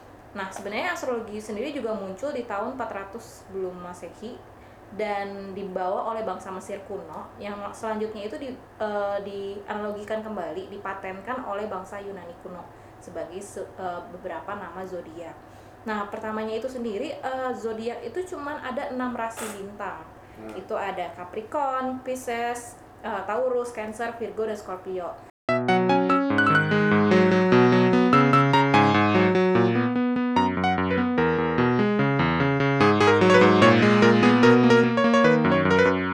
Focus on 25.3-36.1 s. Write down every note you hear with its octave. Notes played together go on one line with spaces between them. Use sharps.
B2 E5
F#3 F#5
C#4 G#5
C#4 E6
G#2
F#6
E6
D#3 F#6
G#3
G#2
F#3
F#3
B2
F#3
B3
C#3 E6
C#3 E6
C#3 A#5
G#2 G#5
G#2
F#3
F#3
A#2
B3
B3
B3
F#2 A#5
F#2
F#5
F#2
B4
B3
E2 A#4
E2
B2
G#3
C#3
E2
C#3
C#3
G#2 G#4
G#2 G#4
A#4
F#3
C#5
B4
G#2
A#2 C#5
G#3
A#2 A#4
B3 G#4
B2 A#4
A#3
A#4
A#3
C#5
A#3
C#5
D#3 B4
F#2
C#5
F#2
A#4
B4
F#2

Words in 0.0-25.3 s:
nah sebenarnya astrologi sendiri juga muncul di tahun 400 sebelum masehi dan dibawa oleh bangsa Mesir kuno yang selanjutnya itu di, eh, dianalogikan kembali dipatenkan oleh bangsa Yunani kuno sebagai se- eh, beberapa nama zodiak. Nah pertamanya itu sendiri eh, zodiak itu cuman ada enam rasi bintang. Hmm. Itu ada Capricorn, Pisces, eh, Taurus, Cancer, Virgo dan Scorpio.